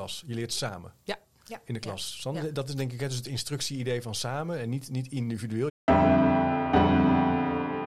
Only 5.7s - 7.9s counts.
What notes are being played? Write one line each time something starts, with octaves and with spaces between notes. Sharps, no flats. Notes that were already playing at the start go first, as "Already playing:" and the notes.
F2 D3 G3 E5
F2 D3 G3 F#5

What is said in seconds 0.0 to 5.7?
klas. Je leert samen Ja. in de klas. Ja. Dat is denk ik hè, dus het instructie-idee van samen en niet, niet individueel.